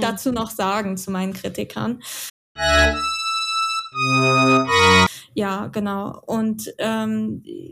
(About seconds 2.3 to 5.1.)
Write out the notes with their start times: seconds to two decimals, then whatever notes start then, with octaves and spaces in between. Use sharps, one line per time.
2.58 D2 D3 E5 G#5 F#6 A#6
2.92 E6
3.94 C3 D#6
4.67 F#2 A#4 B5 C#6 D#6 A#6